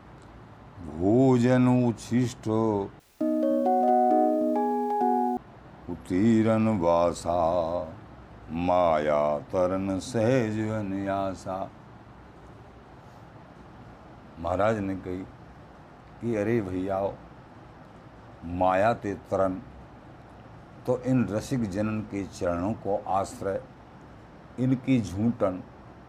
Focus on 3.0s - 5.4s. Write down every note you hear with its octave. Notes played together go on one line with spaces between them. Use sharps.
B3 D#4 D#5
C#5
B3
F#4 F#5
B3 D#5
F#4 F#5
D#4 G#4 D#5
B3
G#4 G#5
G#4
G#5
B3 F#4 F#5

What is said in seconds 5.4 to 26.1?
उतीरन वासा, माया तरन सहज अन्यासा महाराज ने कही कि अरे भैया, माया ते तरन तो इन रसिक जनन के चरणों को आश्रय, इनकी झूठन